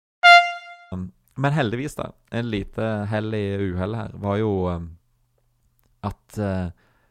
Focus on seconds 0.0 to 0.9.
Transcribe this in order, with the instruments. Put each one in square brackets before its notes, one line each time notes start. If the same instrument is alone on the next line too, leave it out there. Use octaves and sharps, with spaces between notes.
[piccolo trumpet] F5